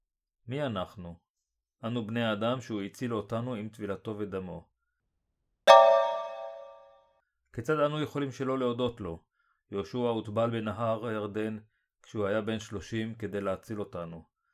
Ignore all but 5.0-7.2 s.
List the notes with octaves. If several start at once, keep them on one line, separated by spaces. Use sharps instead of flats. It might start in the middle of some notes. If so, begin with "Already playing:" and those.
C#5 D5 E5 G5 A#5 D6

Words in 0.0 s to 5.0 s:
מי אנחנו? אנו בני האדם שהוא הציל אותנו עם טבילתו ודמו.